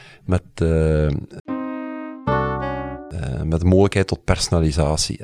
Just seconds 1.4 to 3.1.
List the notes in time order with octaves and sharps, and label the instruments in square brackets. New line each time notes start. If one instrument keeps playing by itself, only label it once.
[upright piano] C4 [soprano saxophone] D#4
[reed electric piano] C2 [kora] D4 F#4 [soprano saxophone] A4
[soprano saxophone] C#4